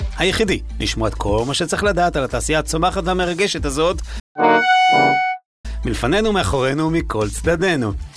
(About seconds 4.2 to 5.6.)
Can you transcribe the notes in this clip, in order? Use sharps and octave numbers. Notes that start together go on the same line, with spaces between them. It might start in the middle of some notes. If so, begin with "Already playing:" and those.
D3 F#3 A#3 D#4 F#5
C#3 E3 G3 A#3 D4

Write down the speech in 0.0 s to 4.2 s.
היחידי, לשמוע את כל מה שצריך לדעת על התעשייה הצומחת והמרגשת הזאת,